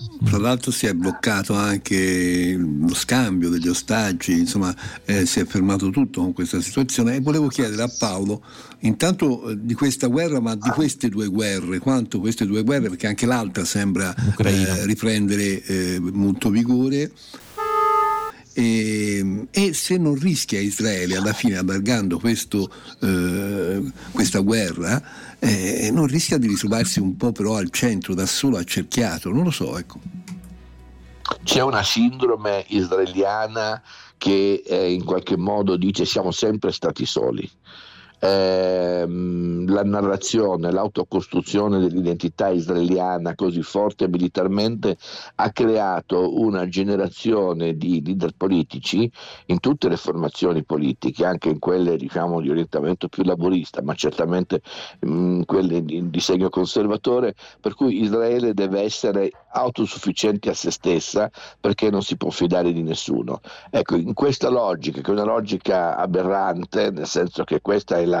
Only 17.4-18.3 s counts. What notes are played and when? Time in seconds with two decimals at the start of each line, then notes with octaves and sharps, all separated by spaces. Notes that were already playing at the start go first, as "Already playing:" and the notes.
17.58 G#4 A4